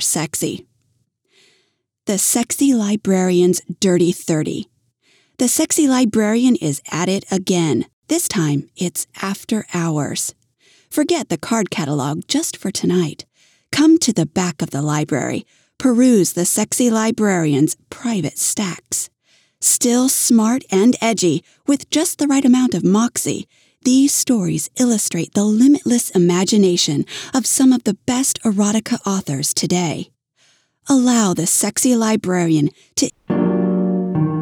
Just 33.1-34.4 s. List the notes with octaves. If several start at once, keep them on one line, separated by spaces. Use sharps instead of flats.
F#3 A#3 D4 F4 G4
D#3